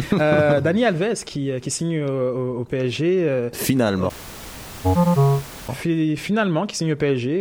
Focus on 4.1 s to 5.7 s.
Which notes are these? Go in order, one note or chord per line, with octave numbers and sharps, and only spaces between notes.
F#2
F3
F3
C#3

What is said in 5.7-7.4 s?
fi- finalement, qui signe au PSG.